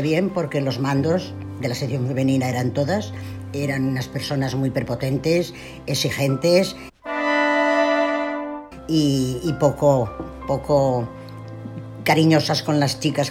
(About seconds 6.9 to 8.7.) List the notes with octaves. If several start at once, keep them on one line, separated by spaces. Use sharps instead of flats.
B3 D4 D#5 E5 B5